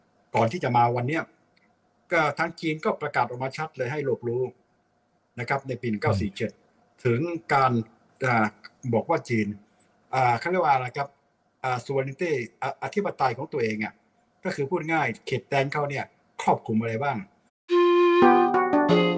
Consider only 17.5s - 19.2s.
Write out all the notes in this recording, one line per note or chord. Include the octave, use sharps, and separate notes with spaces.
F4
B3 G4
F#4
D4
F3 G#4